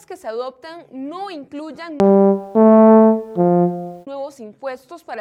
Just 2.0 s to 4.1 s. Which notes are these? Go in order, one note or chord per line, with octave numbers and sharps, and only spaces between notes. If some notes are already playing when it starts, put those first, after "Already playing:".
Already playing: G3
A3
F3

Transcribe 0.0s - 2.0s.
que se adoptan no incluyan